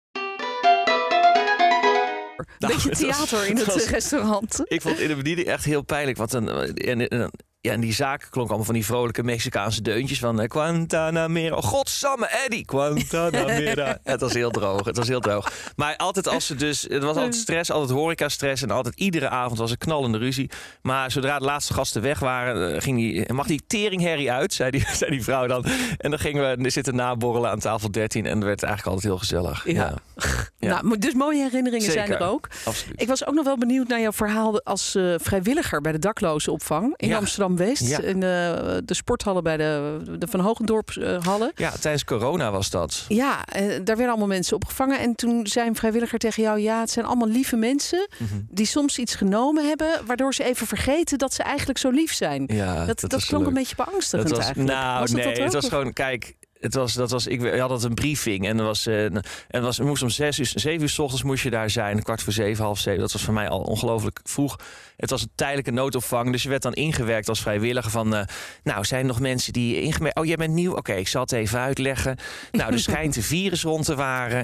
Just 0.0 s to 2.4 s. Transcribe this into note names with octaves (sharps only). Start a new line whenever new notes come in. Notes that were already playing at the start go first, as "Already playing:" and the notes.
G4
B4 D5
G4 F5
B4 D5 E5
F4 E5
F5
G#4 B4 D#5 F#5
G#5
F4 F#5
B5
G#4 B4 D#5 B5
F#5
D#4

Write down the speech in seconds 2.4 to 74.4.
Een Nou, beetje was- theater in het was- restaurant. Ik vond het in de bediening echt heel pijnlijk. Want dan, en, en- ja, en die zaak klonk allemaal van die vrolijke Mexicaanse deuntjes van uh, Guantanamera. Godsamme, Eddie, Guantanamera. het was heel droog, het was heel droog. Maar altijd als ze dus, het was altijd stress, altijd horeca-stress en altijd iedere avond was een knallende ruzie. Maar zodra de laatste gasten weg waren, uh, ging die, mag die teringherrie uit, zei die, zei die vrouw dan. En dan gingen we zitten naborrelen aan tafel 13 en dat werd eigenlijk altijd heel gezellig. Ja. ja. Nou, dus mooie herinneringen Zeker. zijn er ook. Absoluut. Ik was ook nog wel benieuwd naar jouw verhaal als uh, vrijwilliger bij de daklozenopvang in Ja. Amsterdam-West. Ja. In de, de sporthallen bij de, de Van Hogendorp eh, hallen. Ja, tijdens corona was dat. Ja, eh, daar werden allemaal mensen opgevangen. En toen zei een vrijwilliger tegen jou... ja, het zijn allemaal lieve mensen Mhm. die soms iets genomen hebben... waardoor ze even vergeten dat ze eigenlijk zo lief zijn. Ja, dat dat, klonk leuk. een beetje beangstigend Dat was, eigenlijk. nou, Was nee, dat het was gewoon, kijk, het was, dat was, ik we hadden een briefing en er was, eh, en was, moest om zes uur, zeven uur s ochtends moest je daar zijn, kwart voor zeven, half zeven. Dat was voor mij al ongelooflijk vroeg. Het was een tijdelijke noodopvang, dus je werd dan ingewerkt als vrijwilliger van, eh, nou, zijn er nog mensen die ingemerkt? Oh, jij bent nieuw? Oké, ik zal het even uitleggen. Nou, er schijnt een virus rond te waren.